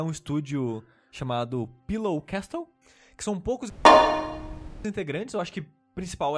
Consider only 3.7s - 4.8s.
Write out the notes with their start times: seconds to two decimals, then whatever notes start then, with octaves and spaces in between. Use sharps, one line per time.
3.85 D#4 F4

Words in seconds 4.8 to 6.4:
integrantes. Eu acho que o principal